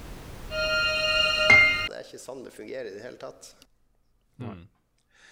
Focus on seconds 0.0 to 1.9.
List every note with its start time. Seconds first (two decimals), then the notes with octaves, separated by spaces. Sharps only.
0.51 D#5 F6
1.50 C7